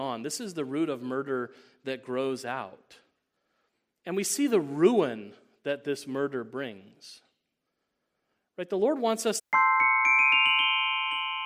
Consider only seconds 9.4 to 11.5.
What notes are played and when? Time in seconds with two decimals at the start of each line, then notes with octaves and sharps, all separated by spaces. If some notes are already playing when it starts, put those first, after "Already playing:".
9.53 A5 C6 E6 G6 C7
9.80 C#7
10.05 D7
10.19 D#7
10.32 F7
10.46 F#7
10.59 G7
11.11 F#7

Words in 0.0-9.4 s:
on. This is the root of murder that grows out. And we see the ruin that this murder brings. Right? The Lord wants us